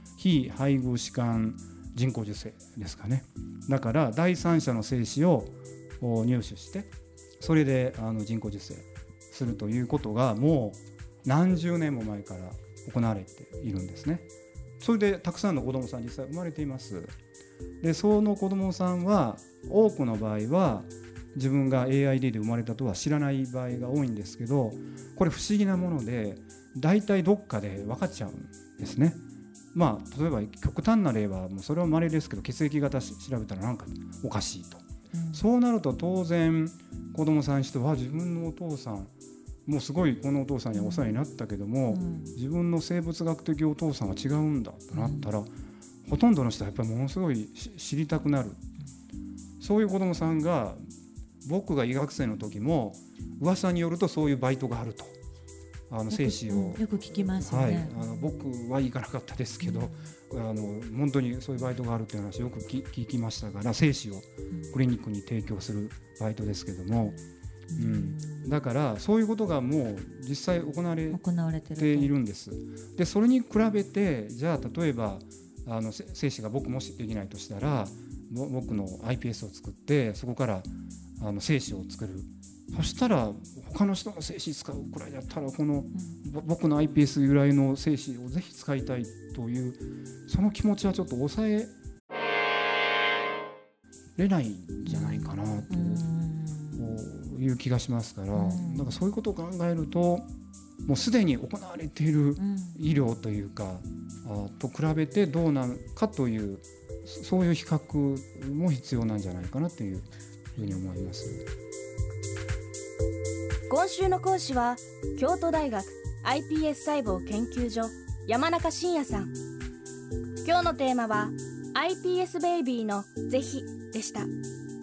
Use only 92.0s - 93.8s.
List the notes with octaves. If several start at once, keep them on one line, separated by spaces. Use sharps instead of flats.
G#2 D3 F#3 G#3 A#3 C5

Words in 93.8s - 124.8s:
れないんじゃないかなという気がしますから、なんかそういうことを考えるともうすでに行われている医療というか、あと比べてどうなのかというそういう比較も必要なんじゃないかなというふうに思います。今週の講師は京都大学 iPS 細胞研究所 山中伸也さん。今日のテーマは iPS ベイビーの是非でした。